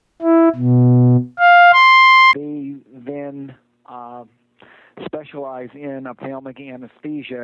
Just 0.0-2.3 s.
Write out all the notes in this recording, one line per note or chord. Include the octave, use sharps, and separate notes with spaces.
E4
B2
F5
C6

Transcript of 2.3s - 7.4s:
they then uh, specialize in ophthalmic anesthesia